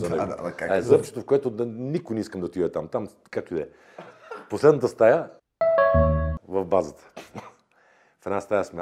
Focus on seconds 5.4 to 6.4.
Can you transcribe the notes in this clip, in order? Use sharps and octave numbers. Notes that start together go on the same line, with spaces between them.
E5
C#5
D#2